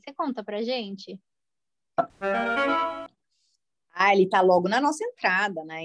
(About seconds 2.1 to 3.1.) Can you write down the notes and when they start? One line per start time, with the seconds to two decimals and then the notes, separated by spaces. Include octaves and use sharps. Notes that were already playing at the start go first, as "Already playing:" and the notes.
2.22 G3
2.34 A#3
2.45 A#4
2.57 C#4
2.68 E4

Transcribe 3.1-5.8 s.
Ah, ele está logo na nossa entrada, né?